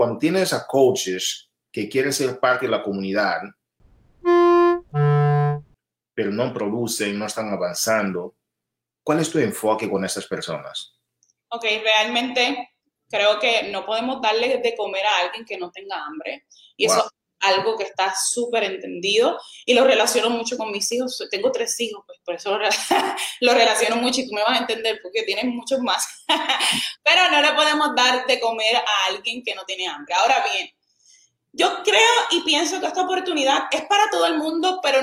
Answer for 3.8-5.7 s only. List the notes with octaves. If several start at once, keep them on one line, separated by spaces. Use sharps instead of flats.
F4
D3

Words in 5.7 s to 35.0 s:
pero no producen, no están avanzando, ¿cuál es tu enfoque con esas personas? Ok, realmente creo que no podemos darle de comer a alguien que no tenga hambre. Y wow. eso algo que está súper entendido y lo relaciono mucho con mis hijos. Tengo tres hijos, pues por eso lo relaciono mucho y tú me vas a entender porque tienes muchos más. Pero no le podemos dar de comer a alguien que no tiene hambre. Ahora bien, yo creo y pienso que esta oportunidad es para todo el mundo, pero